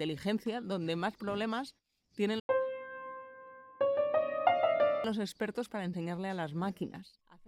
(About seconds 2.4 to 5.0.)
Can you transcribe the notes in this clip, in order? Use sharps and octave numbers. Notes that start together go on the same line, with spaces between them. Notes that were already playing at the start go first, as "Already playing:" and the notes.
C5
C#5
D5
D#5
F5
E5
D5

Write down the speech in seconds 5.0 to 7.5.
los expertos para enseñarle a las máquinas.